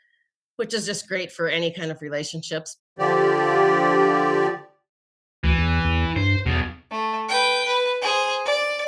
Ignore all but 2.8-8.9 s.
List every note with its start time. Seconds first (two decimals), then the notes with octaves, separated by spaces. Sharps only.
2.99 D3 F3 G4 D5
5.44 D2 E3
5.58 E2
5.84 E2
6.16 G2 C5
6.46 B1 E2 B2
6.91 A3
7.29 B4 G5
7.65 B4
8.02 G#4 C5
8.46 D5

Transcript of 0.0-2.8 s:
which is just great for any kind of relationships.